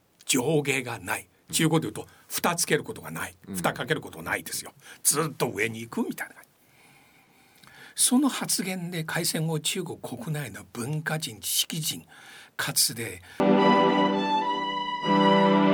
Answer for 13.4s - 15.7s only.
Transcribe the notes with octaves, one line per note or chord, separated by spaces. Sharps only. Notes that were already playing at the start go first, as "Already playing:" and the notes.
Already playing: E3 G3 B3 D4
B5
B5
A5
B5
E3 G3 D4 B5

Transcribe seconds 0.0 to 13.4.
上下がない。中国でいうと蓋つけることがない。蓋かけることないですよ、ずっと上に行くみたいなその発言で開戦後中国国内の文化人知識人かつて